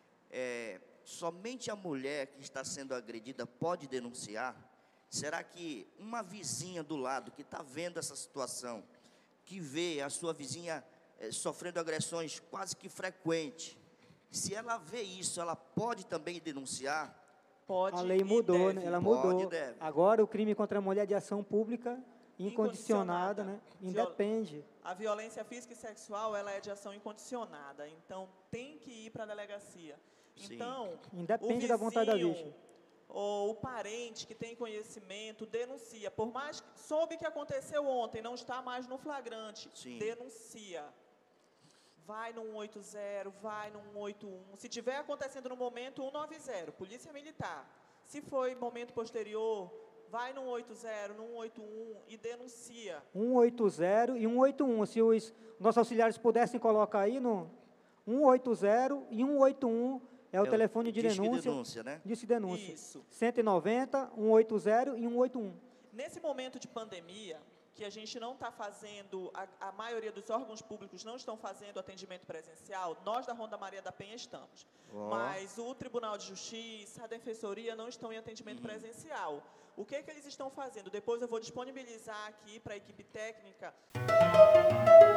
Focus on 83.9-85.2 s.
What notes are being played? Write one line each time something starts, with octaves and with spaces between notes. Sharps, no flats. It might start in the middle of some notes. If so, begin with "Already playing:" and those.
B2
E5
F3
D#5
F4
A#2
E5
G#4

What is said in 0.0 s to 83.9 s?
É, somente a mulher que está sendo agredida pode denunciar? Será que uma vizinha do lado que está vendo essa situação, que vê a sua vizinha eh, sofrendo agressões quase que frequentes, se ela vê isso, ela pode também denunciar? Pode a lei mudou, deve. né? Ela Pode mudou. deve. Agora o crime contra a mulher é de ação pública incondicionada, Incondicionada. né? Independe. A violência física e sexual, ela é de ação incondicionada, então tem que ir para a delegacia. Sim. Então, Independe o da vontade da vizinho vítima. Ou o parente que tem conhecimento denuncia. Por mais que soube que aconteceu ontem, não está mais no flagrante, Sim. denuncia. Vai no 180, vai no 181. Se tiver acontecendo no momento, 190, Polícia Militar. Se foi momento posterior, vai no 180, no 181 e denuncia. 180 e 181. Se os nossos auxiliares pudessem colocar aí no 180 e 181 é o É o telefone de disque de denúncia. denúncia, né? Disque de denúncia. Isso. 190, 180 e 181. Nesse momento de pandemia, que a gente não está fazendo, a, a maioria dos órgãos públicos não estão fazendo atendimento presencial, nós da Ronda Maria da Penha estamos. Ó. Mas o Tribunal de Justiça, a Defensoria não estão em atendimento presencial. O que, que eles estão fazendo? Depois eu vou disponibilizar aqui para a equipe técnica